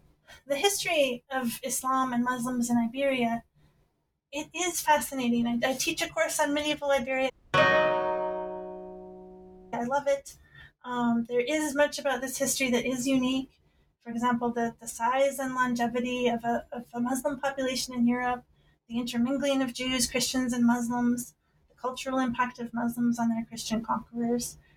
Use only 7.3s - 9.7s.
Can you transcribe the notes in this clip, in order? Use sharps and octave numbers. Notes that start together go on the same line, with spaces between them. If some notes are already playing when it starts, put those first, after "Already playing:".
F#3 D#4